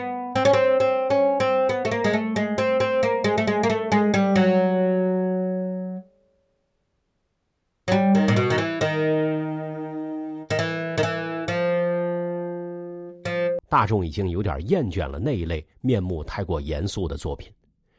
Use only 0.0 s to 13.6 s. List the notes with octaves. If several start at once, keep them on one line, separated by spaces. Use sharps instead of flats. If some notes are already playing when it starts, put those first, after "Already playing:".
Already playing: B3
C4
C#4
C4
C4
C#4
C4
B3
A3
A#3
G#3
A3
G#3
C4
C4
A#3
G#3
A3
G#3
A#3
A3
G#3
G3
F#3
F#3
G3
D#3
A#2
B2
D#3
E3
D#3
D#3
E3
D#3
E3
F3
F3